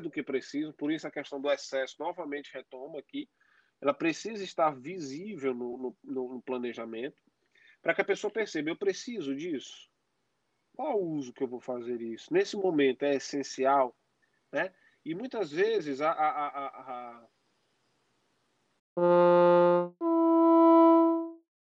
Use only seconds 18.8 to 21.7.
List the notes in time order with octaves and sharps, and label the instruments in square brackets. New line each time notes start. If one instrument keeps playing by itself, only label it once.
[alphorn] F3
E4